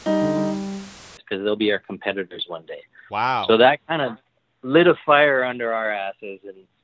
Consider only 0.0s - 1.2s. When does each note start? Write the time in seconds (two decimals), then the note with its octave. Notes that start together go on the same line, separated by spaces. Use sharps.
0.06 G3 D#4
0.22 D3
0.37 G3